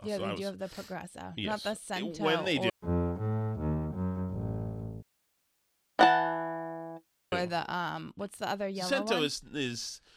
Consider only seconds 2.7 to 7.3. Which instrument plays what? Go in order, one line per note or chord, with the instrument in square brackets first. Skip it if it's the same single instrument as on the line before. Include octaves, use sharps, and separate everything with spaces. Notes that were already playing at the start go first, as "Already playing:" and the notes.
[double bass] F2
A2
D#2
F#2
A1
[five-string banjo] E3 F#5 A5